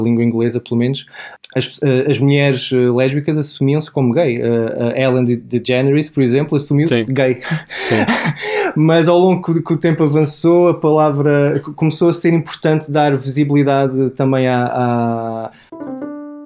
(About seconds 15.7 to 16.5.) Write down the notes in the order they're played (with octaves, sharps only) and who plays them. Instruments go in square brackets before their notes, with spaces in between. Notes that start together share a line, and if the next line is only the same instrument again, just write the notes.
[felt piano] E4
D4
C4
D4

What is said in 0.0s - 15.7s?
língua inglesa, pelo menos, as, eh, as mulheres eh, lésbicas assumiam-se como gay. A Ellen DeGeneres, por exemplo, assumiu-se gay. Sim. Mas ao longo que, que, o tempo avançou, a palavra começou a ser importante dar visibilidade também à, à